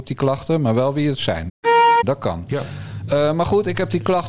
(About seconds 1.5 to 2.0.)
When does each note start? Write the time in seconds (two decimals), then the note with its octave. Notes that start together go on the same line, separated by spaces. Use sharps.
1.65 A#4